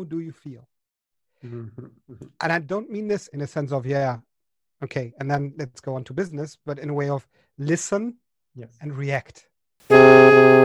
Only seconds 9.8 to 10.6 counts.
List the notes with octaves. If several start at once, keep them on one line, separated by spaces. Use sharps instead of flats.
C3 G#4
C3